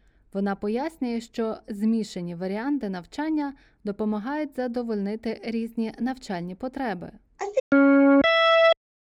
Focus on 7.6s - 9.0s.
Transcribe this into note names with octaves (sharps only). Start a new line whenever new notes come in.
C#4
E5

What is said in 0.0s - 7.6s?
Вона пояснює, що змішані варіанти навчання допомагають задовольнити різні навчальні потреби.